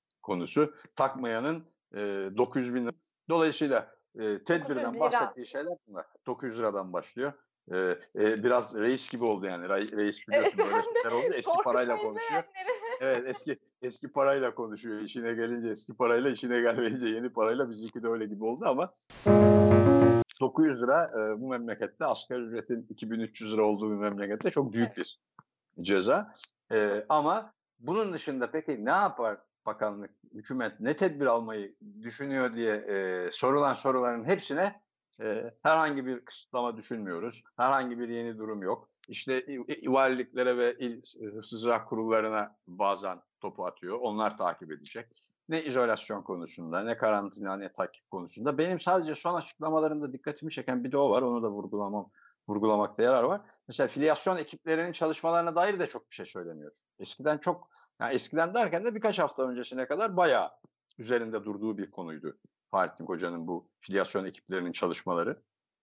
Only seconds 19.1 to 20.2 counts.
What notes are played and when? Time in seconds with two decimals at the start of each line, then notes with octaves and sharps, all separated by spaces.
19.27 A#2 G#3
19.41 A#2
19.57 A#2
19.71 A#2
19.86 A#2 C#4
20.01 A#2